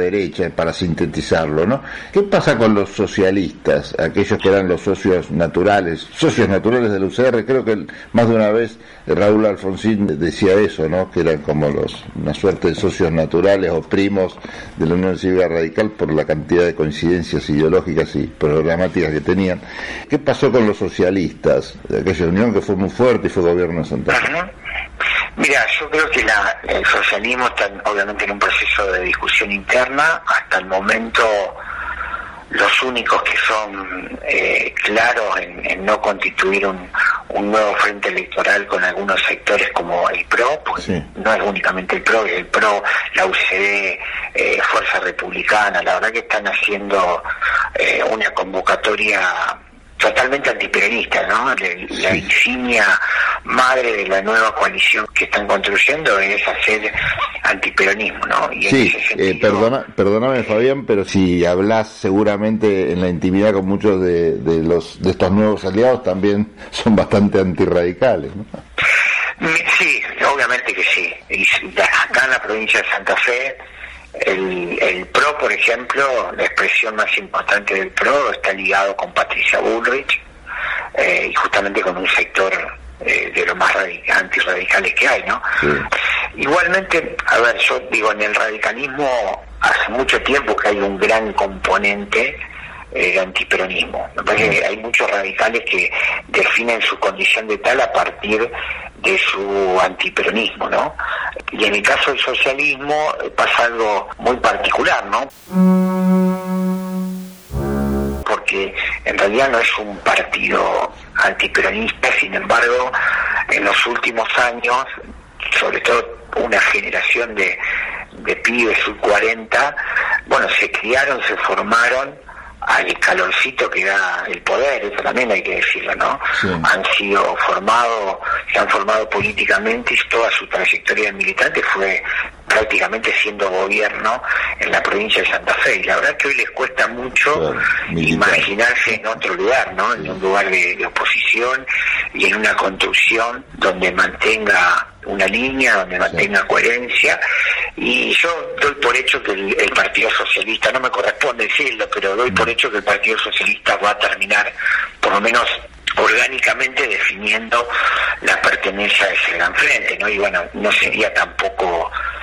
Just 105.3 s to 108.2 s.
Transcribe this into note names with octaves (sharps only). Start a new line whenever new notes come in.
F#3
C#2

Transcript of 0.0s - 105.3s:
derecha, para sintetizarlo, ¿no? ¿Qué pasa con los socialistas, aquellos que eran los socios naturales, socios naturales del UCR? Creo que más de una vez Raúl Alfonsín decía eso, ¿no? Que eran como los una suerte de socios naturales o primos de la Unión Cívica Radical por la cantidad de coincidencias ideológicas y programáticas que tenían. ¿Qué pasó con los socialistas? De aquella unión que fue muy fuerte y fue gobierno de Santa Fe. Mira, yo creo que la, el socialismo está obviamente en un proceso de discusión interna. Hasta el momento los únicos que son eh, claros en, no constituir un, nuevo frente electoral con algunos sectores como el PRO, pues no es únicamente el PRO, es el PRO, la UCD, eh, Fuerza Republicana, la verdad que están haciendo eh, una convocatoria totalmente antiperonista, ¿no? La, insignia madre de la nueva coalición que están construyendo es hacer antiperonismo, ¿no? sí, eh, perdona, perdóname Fabián, pero si hablas seguramente en la intimidad con muchos de, de, los de estos nuevos aliados también son bastante antirradicales, ¿no? Sí, obviamente que sí. Y acá en la provincia de Santa Fe el, el, PRO, por ejemplo, la expresión más importante del PRO está ligado con Patricia Bullrich eh, y justamente con un sector eh, de los más antirradicales que hay, ¿no? Igualmente, a ver, yo digo, en el radicalismo hace mucho tiempo que hay un gran componente eh, antiperonismo. Me parece que hay muchos radicales que definen su condición de tal a partir de su antiperonismo, ¿no? Y en el caso del socialismo pasa algo muy particular, ¿no?